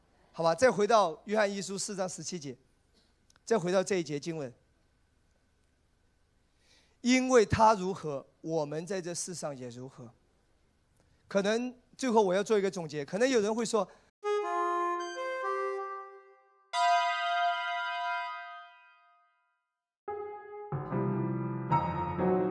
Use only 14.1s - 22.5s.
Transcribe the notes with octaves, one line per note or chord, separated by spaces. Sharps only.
G#4
F4
G6
C5
G4
F5 B5 D#6 G6
G#4
G#1
C3 E3 F3 G3
G1 F2 F3 A#5 E6 C#7
A#2 F#3 C4 D#4 F#4